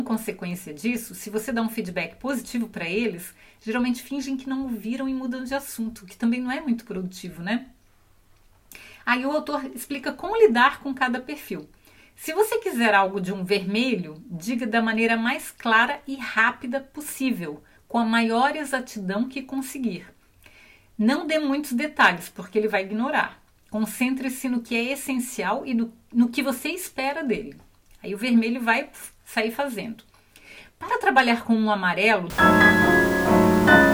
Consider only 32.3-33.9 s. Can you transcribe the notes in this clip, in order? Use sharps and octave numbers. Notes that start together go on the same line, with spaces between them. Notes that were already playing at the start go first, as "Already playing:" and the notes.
G#2 F#3 A3 E6 G#6
G#6 B6
C#2 C#3 F#3
G#2 F#3 A3
C#2 C#3 G#3 F#6 A6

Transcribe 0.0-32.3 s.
consequência disso, se você dá um feedback positivo para eles, geralmente fingem que não ouviram e mudam de assunto, o que também não é muito produtivo, né? Aí o autor explica como lidar com cada perfil. Se você quiser algo de um vermelho, diga da maneira mais clara e rápida possível, com a maior exatidão que conseguir. Não dê muitos detalhes, porque ele vai ignorar. Concentre-se no que é essencial e no, no que você espera dele. Aí o vermelho vai sair fazendo. Para trabalhar com um amarelo,